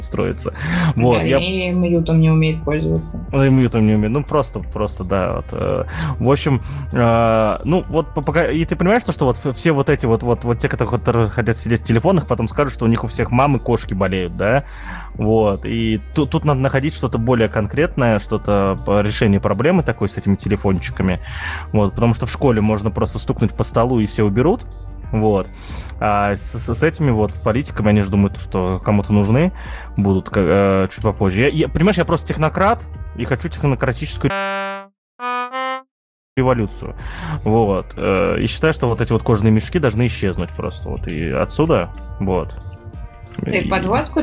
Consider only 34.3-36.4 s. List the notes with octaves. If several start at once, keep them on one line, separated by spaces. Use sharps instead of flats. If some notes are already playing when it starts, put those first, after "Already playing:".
Already playing: G3
B3
C4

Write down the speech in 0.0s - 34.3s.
устроится? Вот, да, я... И мьютом не умеет пользоваться. Ну, и мьютом не умеет. Ну, просто, просто, да. Вот. Э, в общем, э, ну, вот пока... И ты понимаешь, что, что вот все вот эти вот, вот, вот те, которые хотят сидеть в телефонах, потом скажут, что у них у всех мамы кошки болеют, да? Вот. И тут, тут надо находить что-то более конкретное, что-то по решению проблемы такой с этими телефончиками. Вот. Потому что в школе можно просто стукнуть по столу и все уберут. Вот. А с, с этими вот политиками, они же думают, что кому-то нужны будут э, чуть попозже. Я, я, понимаешь, я просто технократ и хочу технократическую